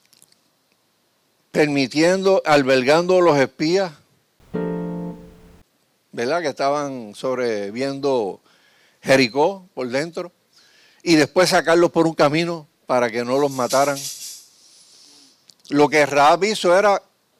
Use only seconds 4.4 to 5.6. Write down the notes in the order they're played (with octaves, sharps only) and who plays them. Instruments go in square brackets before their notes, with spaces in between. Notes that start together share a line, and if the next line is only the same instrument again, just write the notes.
[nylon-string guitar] F3 A3 D4 G4 A#4